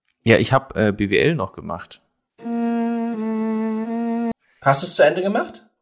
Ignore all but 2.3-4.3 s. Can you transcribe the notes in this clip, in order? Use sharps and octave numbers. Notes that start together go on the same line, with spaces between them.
A#3
A3
A#3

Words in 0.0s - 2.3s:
Ja, ich habe äh, BWL noch gemacht.